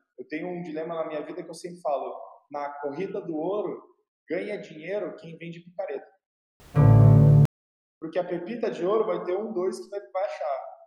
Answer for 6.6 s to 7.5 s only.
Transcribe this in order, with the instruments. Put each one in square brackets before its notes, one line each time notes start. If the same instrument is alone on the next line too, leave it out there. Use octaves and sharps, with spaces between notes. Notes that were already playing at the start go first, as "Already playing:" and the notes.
[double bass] A1 [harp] D3